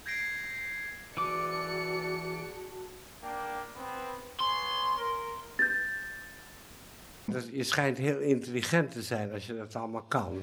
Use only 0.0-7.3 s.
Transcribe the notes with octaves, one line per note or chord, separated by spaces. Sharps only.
G6 G#6 A#6 C7 D7
E3 F#4 G#4 D5 A5 D6 C#7
A#3 D4 G5
B3 C4 B4
B3 C#5 G#5 C6
A#4
G6 A6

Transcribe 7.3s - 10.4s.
Ja, dat, je schijnt heel intelligent te zijn als je dat allemaal kan.